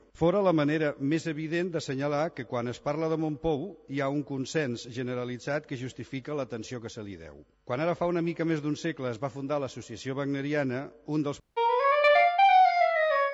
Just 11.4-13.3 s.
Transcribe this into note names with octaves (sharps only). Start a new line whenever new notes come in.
A#4
B4
C#5
D5
D5
F5
G5
F#5
F5
E5
D#5
C#5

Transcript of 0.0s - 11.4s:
Fora la manera més evident d'assenyalar que quan es parla de Montpou hi ha un consens generalitzat que justifica l'atenció que se li deu. Quan ara fa una mica més d'un segle es va fundar l'Associació Wagneriana, un dels